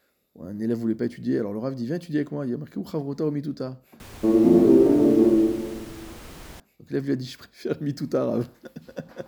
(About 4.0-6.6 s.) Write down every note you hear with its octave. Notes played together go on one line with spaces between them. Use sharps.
A2
A#2
F2
A2
C3
D3
A2
A#2
A2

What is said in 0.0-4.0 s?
Où un élève voulait pas étudier, alors le Rav dit Viens étudier avec moi. Il y a marqué ou chavruta ou mituta.